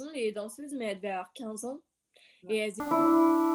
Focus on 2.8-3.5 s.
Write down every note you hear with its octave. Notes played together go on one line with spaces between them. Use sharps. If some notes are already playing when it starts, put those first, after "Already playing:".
Already playing: D4
E4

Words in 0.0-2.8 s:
ont, les danseuses, mais elles devaient avoir 15 ans. Et elles